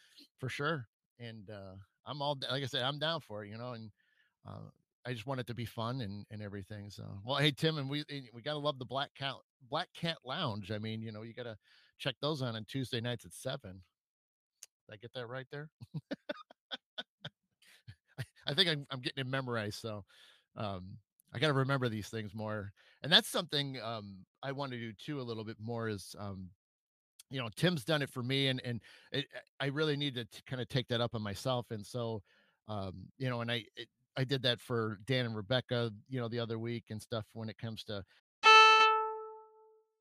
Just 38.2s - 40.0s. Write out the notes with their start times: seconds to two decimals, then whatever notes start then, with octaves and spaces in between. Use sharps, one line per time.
38.44 A4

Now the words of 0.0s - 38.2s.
for sure. And uh, I'm all like I said, I'm down for it. You know, and uh, I just want it to be fun and and everything. So, well, hey Tim, and we we gotta love the Black Cat Black Cat Lounge. I mean, you know, you gotta check those on on Tuesday nights at seven. Did I get that right there? I think I'm, I'm getting it memorized. So um, I got to remember these things more. And that's something um, I want to do too a little bit more is, um, you know, Tim's done it for me and, and it, I really need to kind of take that up on myself. And so, um, you know, and I, it, I did that for Dan and Rebecca, you know, the other week and stuff when it comes to,